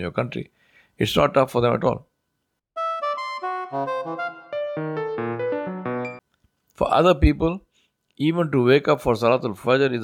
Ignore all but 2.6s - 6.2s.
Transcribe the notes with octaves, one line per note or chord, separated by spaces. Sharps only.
E5
D5
C6
F#4
C#3
C5
E3
F5
D5
D#3
A4
A#2
B4
D4
F#3
B2
D7